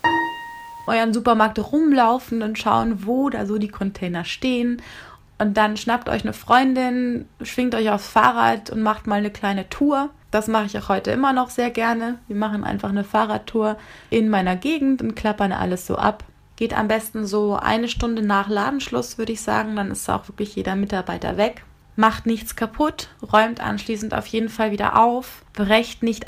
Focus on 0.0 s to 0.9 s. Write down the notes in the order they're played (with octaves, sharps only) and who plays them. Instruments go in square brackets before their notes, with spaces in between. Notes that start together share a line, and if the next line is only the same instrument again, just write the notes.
[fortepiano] A#5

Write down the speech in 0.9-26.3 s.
euren Supermarkt rumlaufen und schauen, wo da so die Container stehen. Und dann schnappt euch eine Freundin, schwingt euch aufs Fahrrad und macht mal eine kleine Tour. Das mache ich auch heute immer noch sehr gerne. Wir machen einfach eine Fahrradtour in meiner Gegend und klappern alles so ab. Geht am besten so eine Stunde nach Ladenschluss, würde ich sagen. Dann ist auch wirklich jeder Mitarbeiter weg. Macht nichts kaputt, räumt anschließend auf jeden Fall wieder auf, brecht nicht